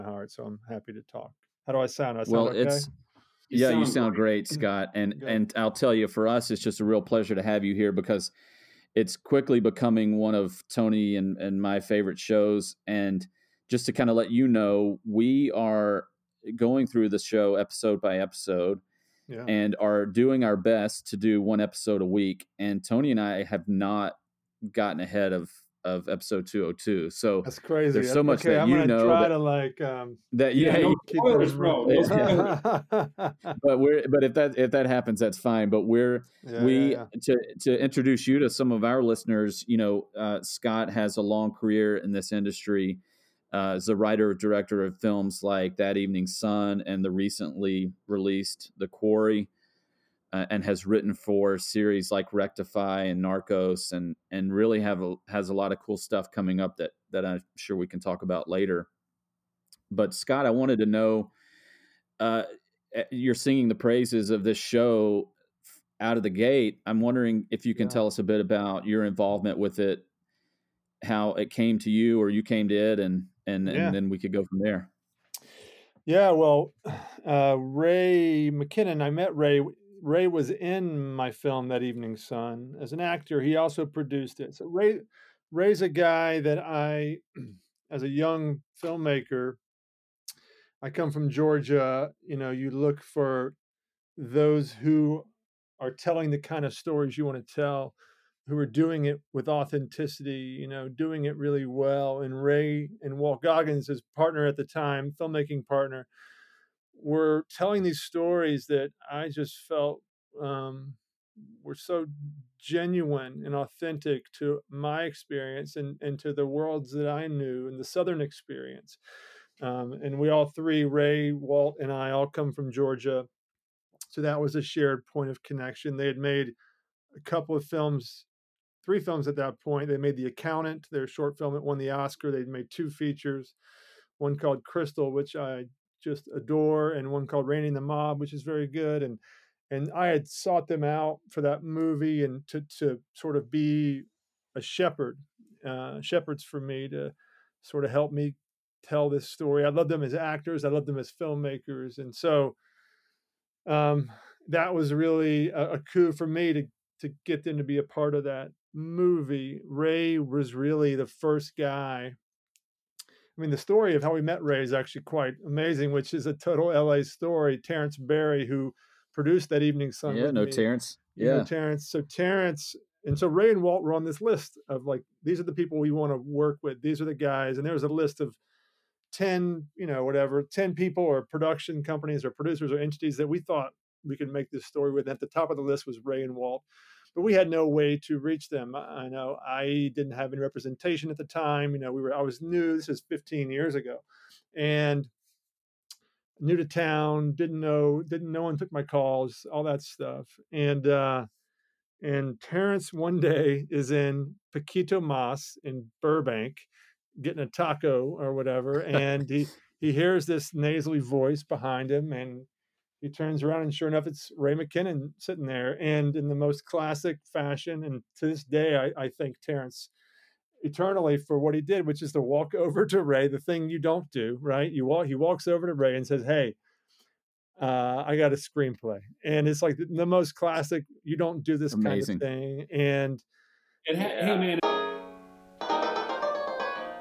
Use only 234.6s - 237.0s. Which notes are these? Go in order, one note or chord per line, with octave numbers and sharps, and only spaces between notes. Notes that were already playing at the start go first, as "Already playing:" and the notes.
F#3 A3 C#4 G#4 A#4
B4
G3 A#3 D#4 G#4 A#4
A4 B4
A4 B4
A#4 C5
D5
C#5
C5
B4 C#5
F3 A#3 D#4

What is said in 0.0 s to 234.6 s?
heart. So I'm happy to talk. How do I sound? I sound well, okay? it's you yeah, sound you sound great, great Scott. And Good. and I'll tell you, for us, it's just a real pleasure to have you here because it's quickly becoming one of Tony and, and my favorite shows. And just to kind of let you know, we are going through the show episode by episode. Yeah. And are doing our best to do one episode a week. And Tony and I have not gotten ahead of of episode 202. So that's crazy. There's so much okay, that I'm you know. Try that, to like um, that yeah, yeah spoilers, bro. but we're but if that if that happens, that's fine. But we're yeah, we yeah, to to introduce you to some of our listeners. You know, uh, Scott has a long career in this industry. Uh, as a writer director of films like That Evening Sun and the recently released The Quarry uh, and has written for series like Rectify and Narcos, and and really have a, has a lot of cool stuff coming up that that I'm sure we can talk about later. But Scott, I wanted to know, uh, eh, you're singing the praises of this show out of the gate. I'm wondering if you can yeah. tell us a bit about your involvement with it, how it came to you, or you came to it, and and, yeah. and then we could go from there. Yeah, well, uh, Ray McKinnon, I met Ray Ray was in my film that evening sun as an actor. He also produced it. So Ray Ray's a guy that I, as a young filmmaker, I come from Georgia. You know, you look for those who are telling the kind of stories you want to tell, who are doing it with authenticity, you know, doing it really well. And Ray and Walt Goggins, his partner at the time, filmmaking partner, were telling these stories that I just felt um, were so genuine and authentic to my experience and, and to the worlds that I knew and the Southern experience. Um, and we all three, Ray, Walt, and I, all come from Georgia. So that was a shared point of connection. They had made a couple of films, three films at that point. They made The Accountant, their short film that won the Oscar. They'd made two features, one called Chrystal, which I just adore, and one called Randy the Mob, which is very good. And and I had sought them out for that movie and to to sort of be a shepherd, uh, shepherds for me to sort of help me tell this story. I love them as actors. I love them as filmmakers, and so um, that was really a, a coup for me to to get them to be a part of that movie. Ray was really the first guy I mean, the story of how we met Ray is actually quite amazing, which is a total LA story. Terrence Berry, who produced that evening sun. Yeah, no me, Terrence. Yeah, Terrence. So Terrence, and so Ray and Walt were on this list of like these are the people we want to work with. These are the guys, and there was a list of ten, you know, whatever, ten people or production companies or producers or entities that we thought we could make this story with. And at the top of the list was Ray and Walt but we had no way to reach them. I know I didn't have any representation at the time. You know, we were I was new. This is 15 years ago, and new to town. Didn't know. Didn't no one took my calls. All that stuff. And uh, and Terrence one day is in Poquito Mas in Burbank, getting a taco or whatever, and he he hears this nasally voice behind him and he turns around and sure enough it's ray mckinnon sitting there and in the most classic fashion and to this day i, I thank terrence eternally for what he did which is to walk over to ray the thing you don't do right you walk he walks over to ray and says hey uh, I got a screenplay, and it's like the, the most classic. You don't do this Amazing. kind of thing, and it ha- yeah. hey man,